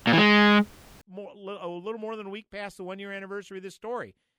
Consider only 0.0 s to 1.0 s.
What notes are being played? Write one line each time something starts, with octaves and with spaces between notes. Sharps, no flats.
A#2
E3
G#3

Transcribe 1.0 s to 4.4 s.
more, a little more than a week past the one year anniversary of this story,